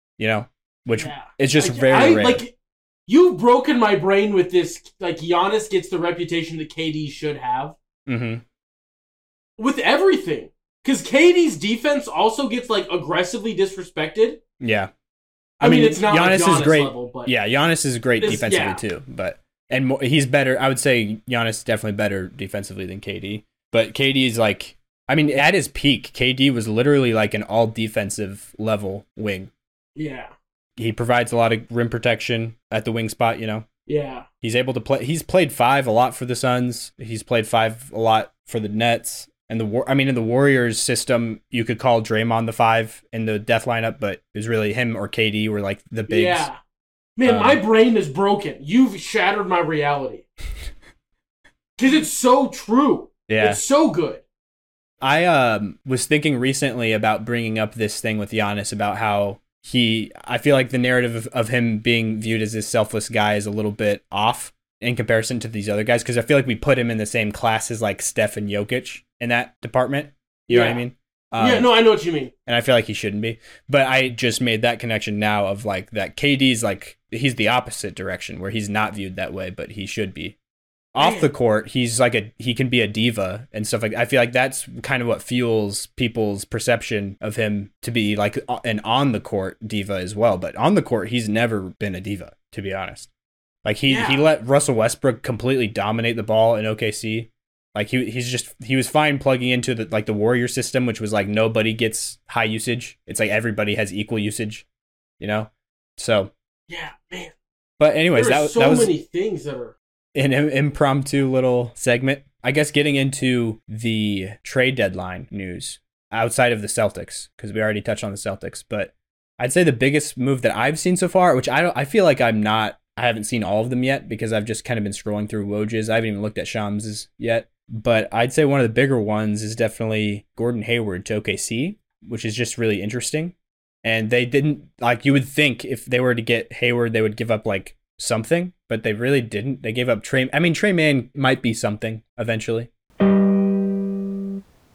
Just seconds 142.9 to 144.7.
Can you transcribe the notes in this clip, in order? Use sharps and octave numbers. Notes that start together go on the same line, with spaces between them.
G3 G4 B4 D#5